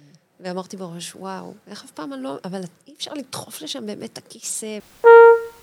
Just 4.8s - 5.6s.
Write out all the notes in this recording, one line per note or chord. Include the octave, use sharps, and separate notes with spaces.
A#4